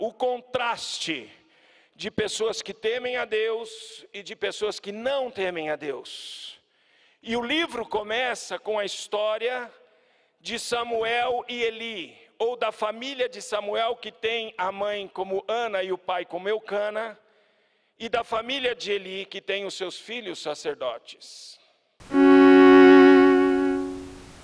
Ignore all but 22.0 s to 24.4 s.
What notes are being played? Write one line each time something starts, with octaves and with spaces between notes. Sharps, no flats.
C#4 F#4